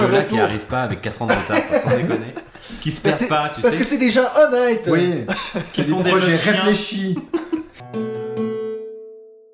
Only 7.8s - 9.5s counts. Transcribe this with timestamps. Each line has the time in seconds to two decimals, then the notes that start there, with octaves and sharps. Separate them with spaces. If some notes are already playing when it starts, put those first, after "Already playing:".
Already playing: B2
7.94 A3
8.14 B2
8.37 A3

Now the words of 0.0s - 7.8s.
jeux-là qui arrivent pas avec 4 ans de retard, sans déconner Qui se Parce perdent pas, tu Parce sais que c'est des gens honnêtes. Oui, c'est des des projets réfléchis.